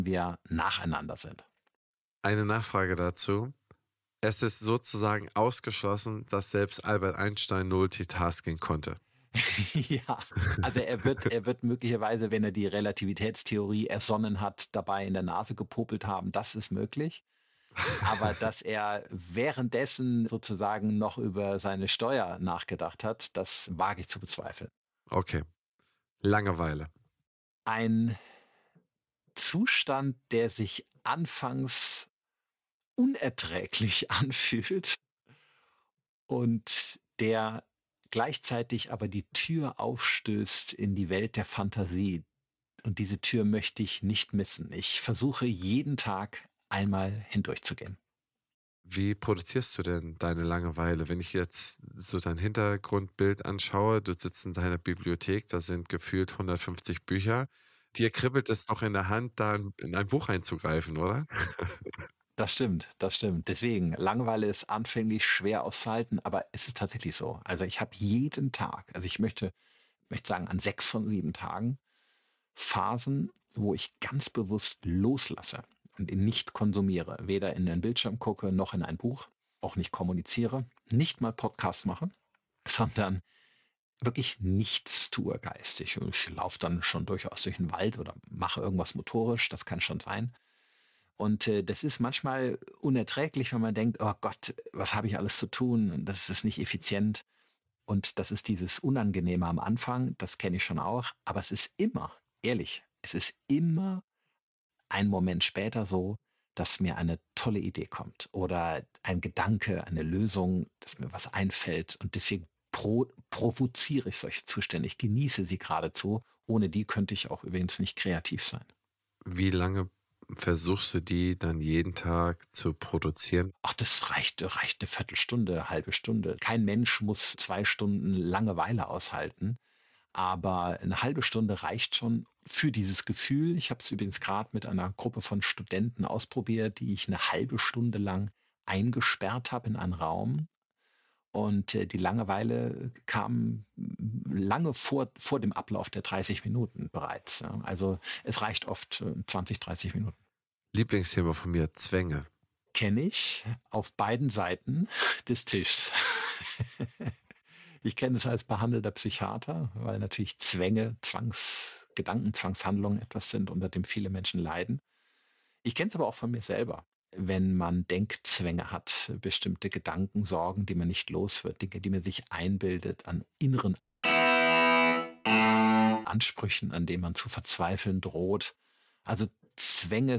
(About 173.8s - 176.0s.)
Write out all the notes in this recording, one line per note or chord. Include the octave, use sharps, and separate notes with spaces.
B3 E4
A2